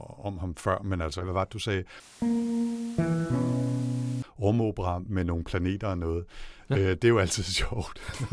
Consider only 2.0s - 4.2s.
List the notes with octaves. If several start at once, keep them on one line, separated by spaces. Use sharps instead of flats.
A#3
E3
B2 C#4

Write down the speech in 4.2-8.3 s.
Rumopera med nogle planeter og noget. Ja. Øh, det er jo altid sjovt.